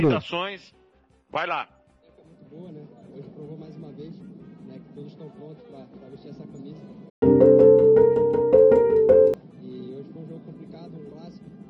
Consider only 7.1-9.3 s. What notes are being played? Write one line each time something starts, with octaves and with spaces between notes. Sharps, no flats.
C3 G3 D4 A#4
A4 C5
A4 C5
A4
A#4
A#4
A#4
A4 C5
A#4
A4
A4 C5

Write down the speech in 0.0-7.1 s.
limitações. Vai lá. É muito boa, né? Hoje provou mais uma vez né, que todos estão prontos para vestir essa camisa.